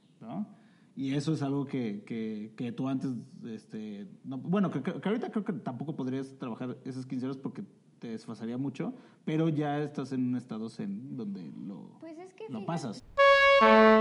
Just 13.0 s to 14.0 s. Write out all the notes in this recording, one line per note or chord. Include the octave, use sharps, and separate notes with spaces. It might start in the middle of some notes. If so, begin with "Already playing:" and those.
C#5
A3